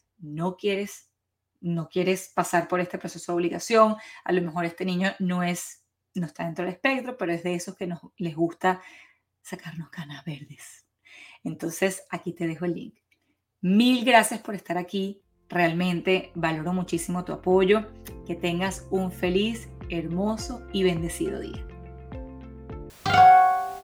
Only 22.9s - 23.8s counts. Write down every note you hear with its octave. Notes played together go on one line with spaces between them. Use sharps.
G4 C#5 F5 F#5